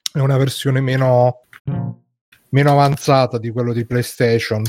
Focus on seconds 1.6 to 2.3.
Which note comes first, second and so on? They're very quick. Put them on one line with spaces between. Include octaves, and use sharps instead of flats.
C#3 F3 A#2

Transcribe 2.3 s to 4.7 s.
meno avanzata di quello di PlayStation.